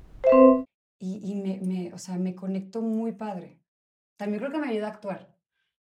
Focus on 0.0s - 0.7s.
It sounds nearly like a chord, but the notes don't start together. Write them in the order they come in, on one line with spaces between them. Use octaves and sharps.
C5 E5 B4 C4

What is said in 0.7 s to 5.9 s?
y, y me, me, o sea, me conecto muy padre. También creo que me ayuda a actuar.